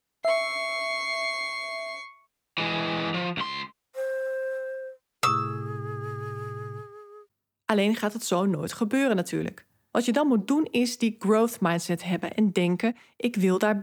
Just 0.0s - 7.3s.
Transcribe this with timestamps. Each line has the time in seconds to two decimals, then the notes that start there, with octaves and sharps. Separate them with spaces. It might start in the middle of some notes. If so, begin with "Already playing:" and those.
0.25 E5 C#6 C7
2.58 E3 G#3
3.14 F3
3.37 C#2 C6
3.95 C5
5.23 A2 C3 G#4 C#6 D#6 E6